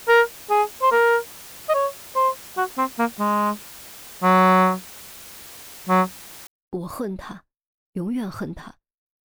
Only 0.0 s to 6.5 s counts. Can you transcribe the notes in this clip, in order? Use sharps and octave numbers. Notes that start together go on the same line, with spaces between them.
A#4
G#4
C5
A#4
D#5
C#5
C5
F#4
C4
A#3
G#3
F#3
F#3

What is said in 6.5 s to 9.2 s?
我恨他，永远恨他，